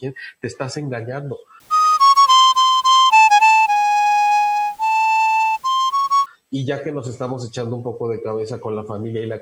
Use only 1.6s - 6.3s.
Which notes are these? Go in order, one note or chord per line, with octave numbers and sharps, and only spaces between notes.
D#6
C#6
C#6
C6
C6
C6
A5
G#5
A5
G#5
A5
C6
C#6
C#6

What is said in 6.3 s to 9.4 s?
Y ya que nos estamos echando un poco de cabeza con la familia y la